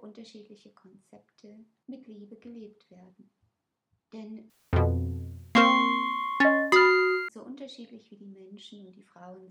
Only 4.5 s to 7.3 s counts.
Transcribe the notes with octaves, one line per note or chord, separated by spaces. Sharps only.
F2 B2
A#3 C4 A#4 C6 C#6 C7
C#4 D#5 A6
F#4 B5 D#6 F6 A6 C7